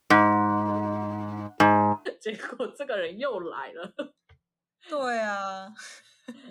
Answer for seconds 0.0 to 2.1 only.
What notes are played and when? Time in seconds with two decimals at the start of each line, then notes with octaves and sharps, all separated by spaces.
0.10 G#2
1.60 G#2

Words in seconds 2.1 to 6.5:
结果这个人又来了。对啊，